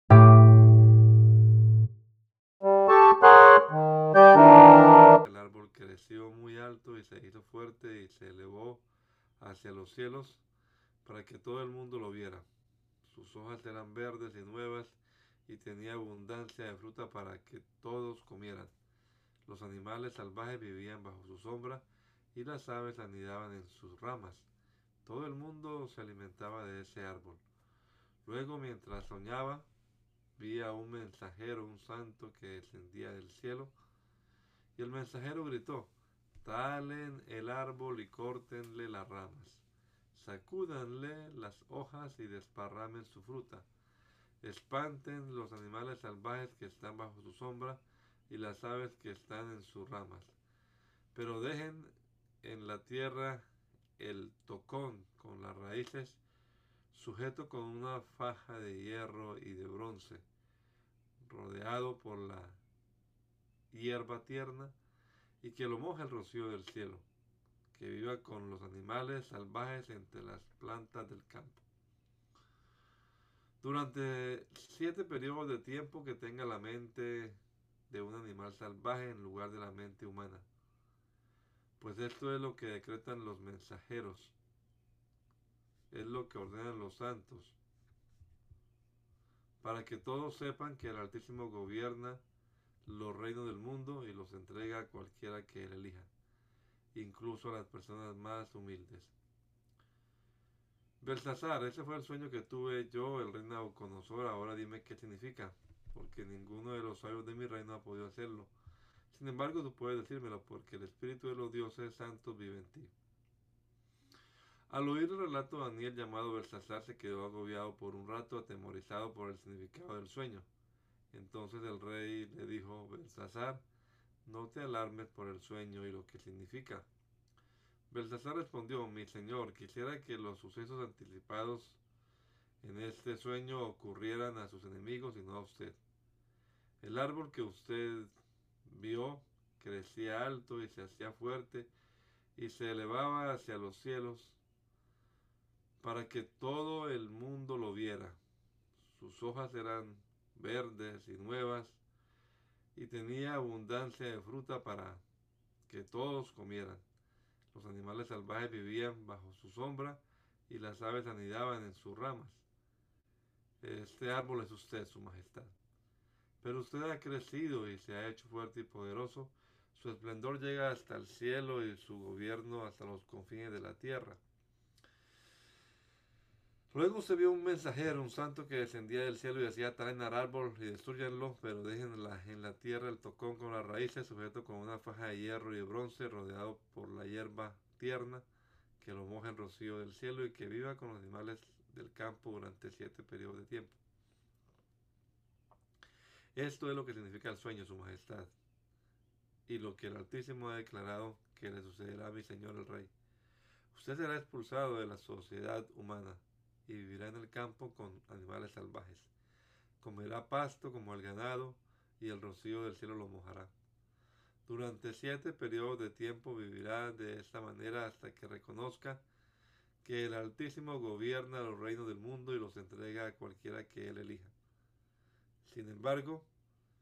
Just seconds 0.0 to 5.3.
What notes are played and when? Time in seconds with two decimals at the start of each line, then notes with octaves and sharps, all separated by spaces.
0.10 A2 G4 D6
2.63 G3
2.89 G4 A4 A5 C#6
3.23 G#4 A#4 C#5 F#5 C6 F#6
3.71 D#3
4.15 G3 G4 D5 G6
4.35 D#3 E3 D4 A#4